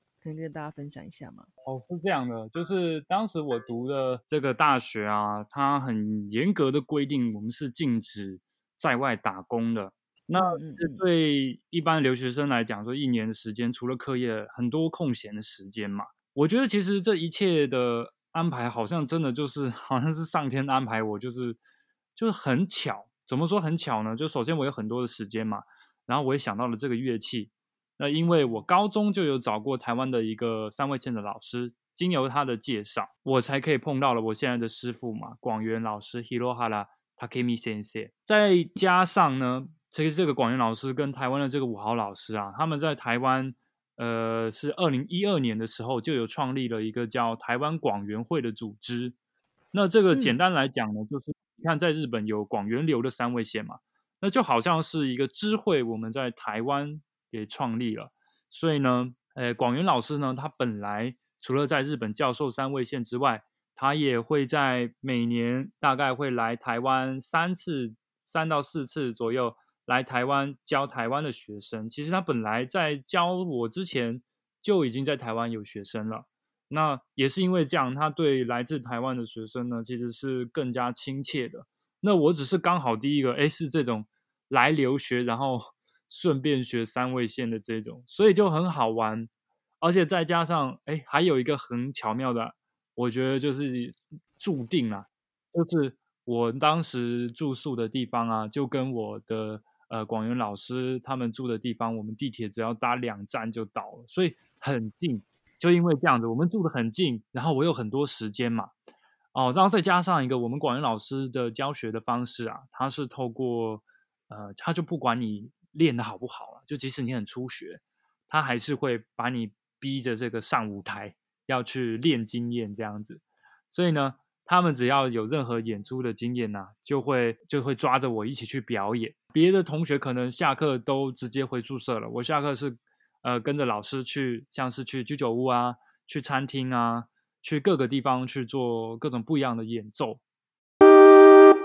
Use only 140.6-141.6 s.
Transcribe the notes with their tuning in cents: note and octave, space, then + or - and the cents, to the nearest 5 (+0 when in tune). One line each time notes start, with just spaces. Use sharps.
D#4 +0 G4 +0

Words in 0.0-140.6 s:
可以跟大家分享一下吗？哦，是这样的，就是当时我读的这个大学啊，它很严格的规定，我们是禁止在外打工的。那对一般留学生来讲，说一年的时间，除了课业，很多空闲的时间嘛。我觉得其实这一切的安排，好像真的就是好像是上天安排我，就是就是很巧。怎么说很巧呢？就首先我有很多的时间嘛，然后我也想到了这个乐器。那因为我高中就有找过台湾的一个三味线的老师，经由他的介绍，我才可以碰到了我现在的师傅嘛，广元老师 Hirohara Takemi Sensei。再加上呢。其实这个广元老师跟台湾的这个武豪老师啊，他们在台湾，呃，是二零一二年的时候就有创立了一个叫台湾广元会的组织。那这个简单来讲呢，就是你看在日本有广元流的三位线嘛，那就好像是一个知会，我们在台湾给创立了。所以呢，呃，广元老师呢，他本来除了在日本教授三位线之外，他也会在每年大概会来台湾三次，三到四次左右。来台湾教台湾的学生，其实他本来在教我之前就已经在台湾有学生了。那也是因为这样，他对来自台湾的学生呢，其实是更加亲切的。那我只是刚好第一个，哎，是这种来留学，然后顺便学三位线的这种，所以就很好玩。而且再加上，哎，还有一个很巧妙的，我觉得就是注定了，就是我当时住宿的地方啊，就跟我的。呃，广元老师他们住的地方，我们地铁只要搭两站就到了，所以很近。就因为这样子，我们住的很近，然后我有很多时间嘛，哦，然后再加上一个我们广元老师的教学的方式啊，他是透过呃，他就不管你练的好不好了，就即使你很初学，他还是会把你逼着这个上舞台要去练经验这样子，所以呢。他们只要有任何演出的经验呐，就会就会抓着我一起去表演。别的同学可能下课都直接回宿舍了，我下课是呃跟着老师去，像是去居酒屋啊，去餐厅啊，去各个地方去做各种不一样的演奏。